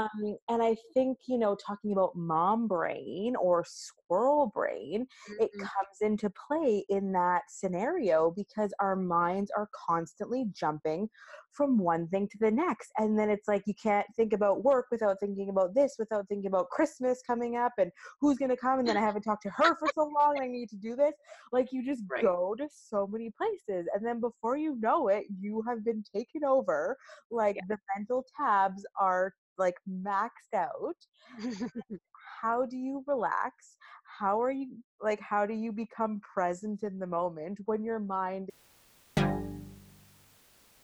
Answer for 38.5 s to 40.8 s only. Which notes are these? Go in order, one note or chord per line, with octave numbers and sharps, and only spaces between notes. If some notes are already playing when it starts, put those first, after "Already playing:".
G1 D3 F3 G3 G#5 A#6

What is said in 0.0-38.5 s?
Um, and I think, you know, talking about mom brain or squirrel brain, it Mhm. comes into play in that scenario because our minds are constantly jumping from one thing to the next. And then it's like you can't think about work without thinking about this, without thinking about Christmas coming up and who's going to come. And then I haven't talked to her for so long and I need to do this. Like you just Right. go to so many places. And then before you know it, you have been taken over. Like Yeah. the mental tabs are like maxed out. How do you relax? How are you like how do you become present in the moment when your mind